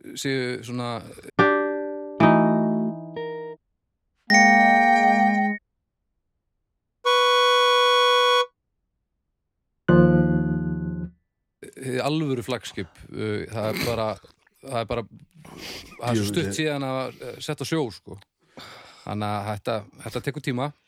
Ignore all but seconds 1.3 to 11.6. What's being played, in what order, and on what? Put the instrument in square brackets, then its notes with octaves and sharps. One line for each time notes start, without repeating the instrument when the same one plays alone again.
[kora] D4 G4
[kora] E3 D#4 [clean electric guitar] A3 F#4 D#5
[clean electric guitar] A#4
[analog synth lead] G#3 [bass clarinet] A#3 [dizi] G5 [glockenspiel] A#6 C#7
[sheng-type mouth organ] B4 C#6
[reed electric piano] D#2 F3 F#6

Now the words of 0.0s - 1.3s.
séu svona